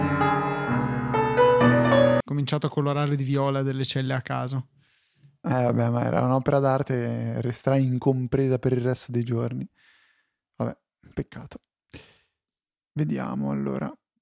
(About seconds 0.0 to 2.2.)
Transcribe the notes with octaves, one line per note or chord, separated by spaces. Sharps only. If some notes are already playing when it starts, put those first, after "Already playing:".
Already playing: F#1 F#2 D3 G#4
G#4
C#2 B2
A4
B4
E1 E2 B2 D5
D5
C#5